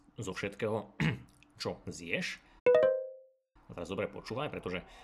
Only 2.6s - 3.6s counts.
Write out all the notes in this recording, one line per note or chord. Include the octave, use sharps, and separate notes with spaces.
B4
D#5
C5